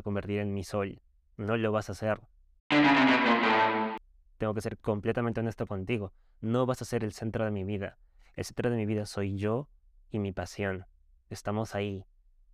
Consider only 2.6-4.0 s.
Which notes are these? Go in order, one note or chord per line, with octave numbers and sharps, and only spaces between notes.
D3
C#3
C3
B2
A#2
A2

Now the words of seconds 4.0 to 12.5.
Tengo que ser completamente honesto contigo. No vas a ser el centro de mi vida. El centro de mi vida soy yo y mi pasión. Estamos ahí.